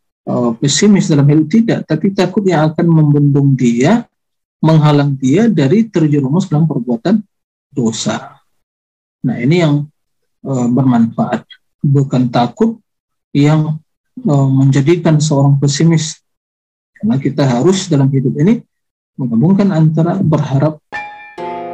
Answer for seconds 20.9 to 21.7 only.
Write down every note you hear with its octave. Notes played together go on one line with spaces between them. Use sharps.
G#5 A6 D7
B2 F3 G#4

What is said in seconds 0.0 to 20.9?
uh, pesimis dalam hidup tidak, tapi takut yang akan membendung dia, menghalang dia dari terjerumus dalam perbuatan dosa. Nah ini yang uh, bermanfaat, bukan takut yang uh, menjadikan seorang pesimis. Karena kita harus dalam hidup ini menggabungkan antara berharap